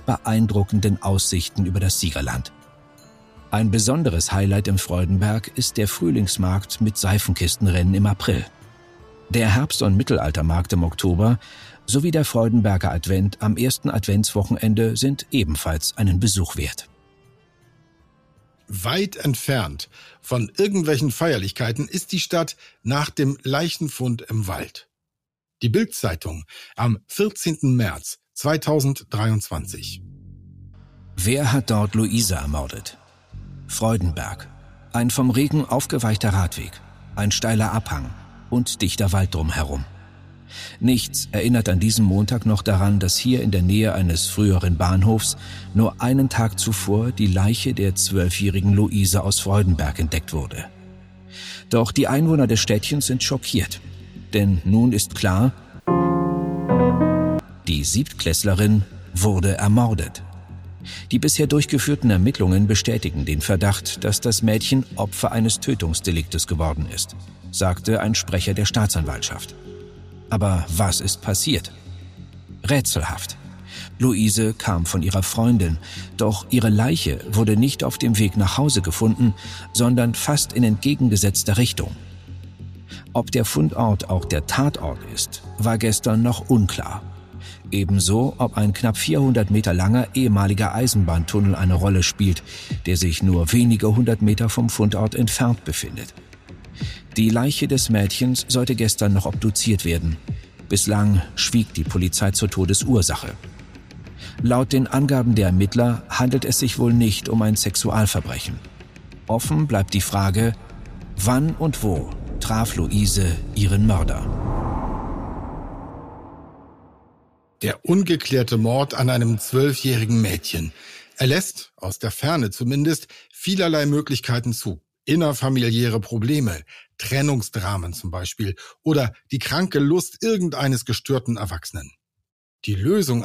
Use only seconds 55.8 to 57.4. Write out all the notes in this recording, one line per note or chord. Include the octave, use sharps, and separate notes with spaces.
D#2 C#3 F3 F4
F1 F2 F3 B3
B3
B3
D#4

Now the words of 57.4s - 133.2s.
die Siebtklässlerin wurde ermordet. Die bisher durchgeführten Ermittlungen bestätigen den Verdacht, dass das Mädchen Opfer eines Tötungsdeliktes geworden ist, sagte ein Sprecher der Staatsanwaltschaft. Aber was ist passiert? Rätselhaft. Luise kam von ihrer Freundin, doch ihre Leiche wurde nicht auf dem Weg nach Hause gefunden, sondern fast in entgegengesetzter Richtung. Ob der Fundort auch der Tatort ist, war gestern noch unklar. Ebenso, ob ein knapp 400 Meter langer ehemaliger Eisenbahntunnel eine Rolle spielt, der sich nur wenige hundert Meter vom Fundort entfernt befindet. Die Leiche des Mädchens sollte gestern noch obduziert werden. Bislang schwieg die Polizei zur Todesursache. Laut den Angaben der Ermittler handelt es sich wohl nicht um ein Sexualverbrechen. Offen bleibt die Frage, wann und wo traf Luise ihren Mörder. Der ungeklärte Mord an einem zwölfjährigen Mädchen. Er lässt, aus der Ferne zumindest, vielerlei Möglichkeiten zu. Innerfamiliäre Probleme, Trennungsdramen zum Beispiel oder die kranke Lust irgendeines gestörten Erwachsenen. Die Lösung